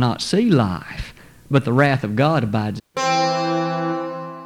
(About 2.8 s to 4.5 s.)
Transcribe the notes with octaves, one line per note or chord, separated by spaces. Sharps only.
E3 C4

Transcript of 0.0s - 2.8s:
not see life, but the wrath of God abides